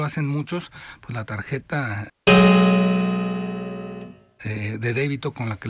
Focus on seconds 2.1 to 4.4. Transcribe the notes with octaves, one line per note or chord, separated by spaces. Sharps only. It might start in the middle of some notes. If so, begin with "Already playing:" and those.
B1 F#3 G#3 G#4 G5